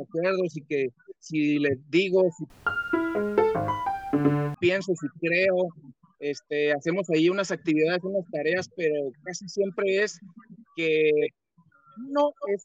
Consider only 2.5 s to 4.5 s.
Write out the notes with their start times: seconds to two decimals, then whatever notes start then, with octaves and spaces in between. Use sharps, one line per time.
2.67 F6
2.93 E4
3.15 G#3
3.38 A4
3.55 G#1
3.68 B5
3.86 G5
4.13 D3
4.25 D3